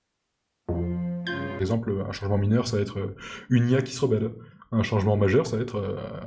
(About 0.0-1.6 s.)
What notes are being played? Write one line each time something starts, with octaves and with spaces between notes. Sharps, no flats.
F2 F3
G2 C#3 F4 G6